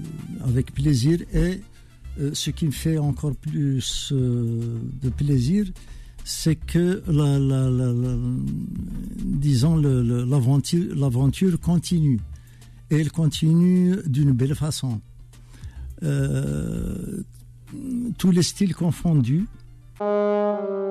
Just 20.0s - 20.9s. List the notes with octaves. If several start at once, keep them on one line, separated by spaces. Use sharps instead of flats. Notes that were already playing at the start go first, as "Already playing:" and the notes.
Already playing: G#3
G3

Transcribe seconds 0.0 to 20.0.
avec plaisir et euh, ce qui me fait encore plus euh, de plaisir, c'est que la, disons l'aventure l'aventure continue et elle continue d'une belle façon. tous les styles confondus,